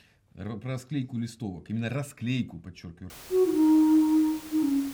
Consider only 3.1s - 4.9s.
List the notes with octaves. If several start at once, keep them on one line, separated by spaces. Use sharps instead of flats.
F#4
E4
D#4
D#4
C#4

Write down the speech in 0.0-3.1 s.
Про расклейку листовок. Именно расклейку, подчеркиваю.